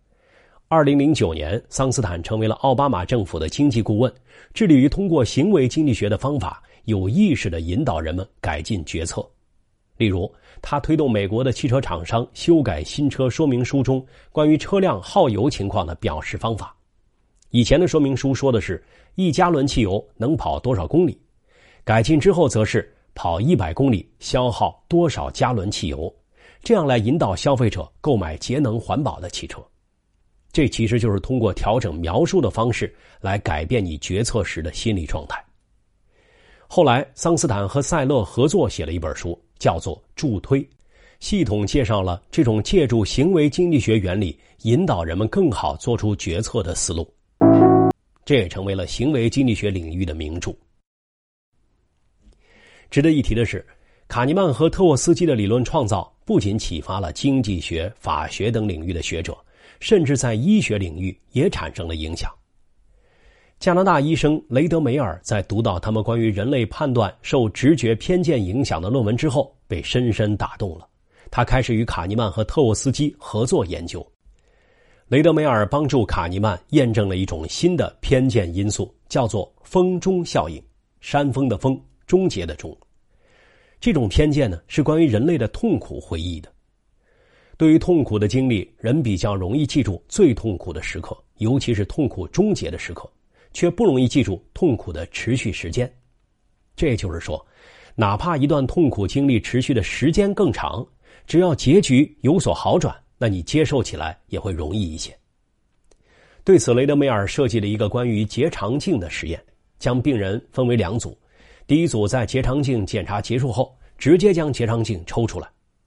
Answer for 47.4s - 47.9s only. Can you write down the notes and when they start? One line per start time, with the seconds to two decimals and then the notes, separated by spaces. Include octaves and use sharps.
47.41 A1 E4
47.61 F#4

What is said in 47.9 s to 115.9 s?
这也成为了行为经济学领域的名著。值得一提的是，卡尼曼和特沃斯基的理论创造不仅启发了经济学、法学等领域的学者，甚至在医学领域也产生了影响。加拿大医生雷德梅尔在读到他们关于人类判断受直觉偏见影响的论文之后，被深深打动了。他开始与卡尼曼和特沃斯基合作研究。雷德梅尔帮助卡尼曼验证了一种新的偏见因素，叫做“风中效应”。山峰的峰，终结的终。这种偏见呢，是关于人类的痛苦回忆的。对于痛苦的经历，人比较容易记住最痛苦的时刻，尤其是痛苦终结的时刻，却不容易记住痛苦的持续时间。这就是说，哪怕一段痛苦经历持续的时间更长，只要结局有所好转。那你接受起来也会容易一些。对此，雷德梅尔设计了一个关于结肠镜的实验，将病人分为两组，第一组在结肠镜检查结束后直接将结肠镜抽出来，